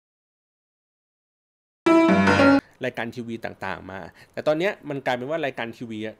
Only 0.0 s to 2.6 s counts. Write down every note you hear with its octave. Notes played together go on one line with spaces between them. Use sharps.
E4
G2
G1
C#4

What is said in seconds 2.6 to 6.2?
รายการทีวีต่างๆ มาแต่ตอนนี้มันกลายเป็นว่ารายการทีวี